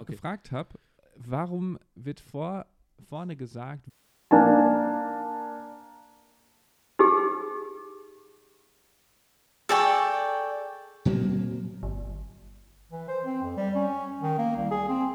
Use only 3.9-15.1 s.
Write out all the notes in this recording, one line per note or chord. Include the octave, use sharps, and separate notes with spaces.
A#3 D4 G#5 A5
D#4 G4 G#4
G#4 A4 D5 G5 G#5 C#6
A#2 F#3 A#3 C4
G1
E3
C5
C4
F2
G3
C#4
D#3
A#3
C2
G#4
C4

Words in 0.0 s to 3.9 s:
Okay. gefragt habe, warum wird vor, vorne gesagt